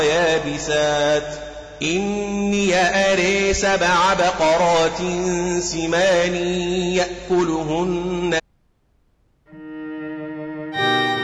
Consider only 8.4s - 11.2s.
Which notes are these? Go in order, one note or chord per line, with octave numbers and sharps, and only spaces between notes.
D#3
B2 D#3 G4 G5 A#6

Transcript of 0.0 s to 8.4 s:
يابسات إني أري سبع بقرات سمان يأكلهن